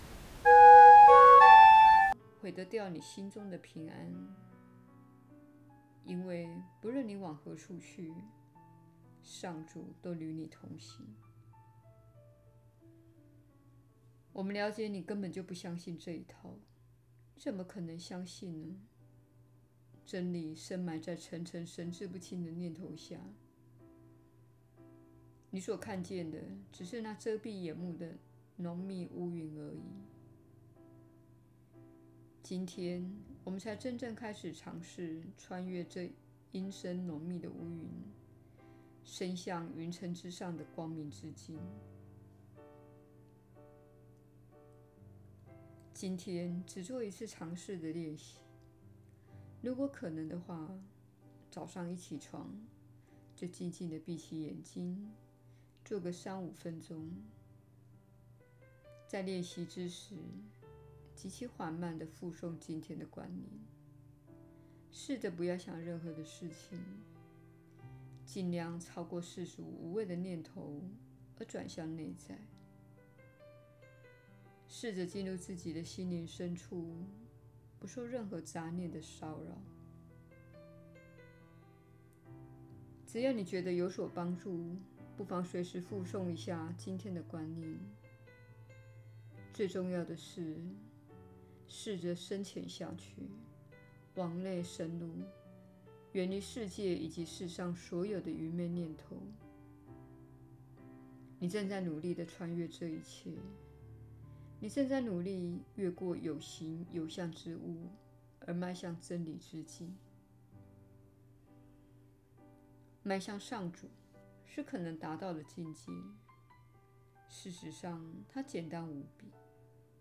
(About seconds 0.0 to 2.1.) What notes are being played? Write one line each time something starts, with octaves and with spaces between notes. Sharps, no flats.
B4 G#5
B4 C#5
G5 A5